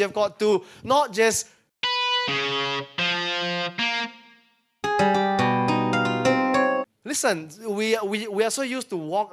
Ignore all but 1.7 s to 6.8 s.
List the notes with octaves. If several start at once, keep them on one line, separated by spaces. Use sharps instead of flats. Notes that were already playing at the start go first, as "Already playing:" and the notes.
B4
C#3
F3
A#3
G#4
G3
G4
B2
D#4
F5
F4
C4
C#5